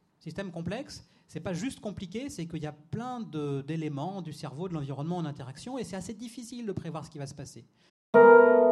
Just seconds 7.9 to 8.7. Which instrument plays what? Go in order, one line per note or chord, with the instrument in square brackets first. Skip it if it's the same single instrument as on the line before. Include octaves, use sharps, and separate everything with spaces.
[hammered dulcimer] A3 B3 [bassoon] A#4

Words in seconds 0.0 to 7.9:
Système complexe, c'est pas juste compliqué, c'est qu'il y a plein d'éléments du cerveau, de l'environnement en interaction, et c'est assez difficile de prévoir ce qui va se passer.